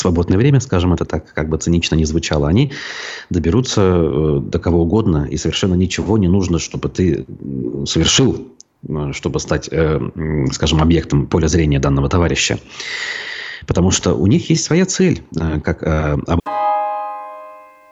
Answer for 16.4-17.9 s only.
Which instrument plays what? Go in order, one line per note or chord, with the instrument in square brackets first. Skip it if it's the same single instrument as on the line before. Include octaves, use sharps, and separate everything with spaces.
[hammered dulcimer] C5 D#5 G#5 B5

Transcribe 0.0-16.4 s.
свободное время, скажем это так, как бы цинично не звучало, они доберутся э, до кого угодно, и совершенно ничего не нужно, чтобы ты совершил, э, чтобы стать, э, скажем, объектом поля зрения данного товарища. Потому что у них есть своя цель, как об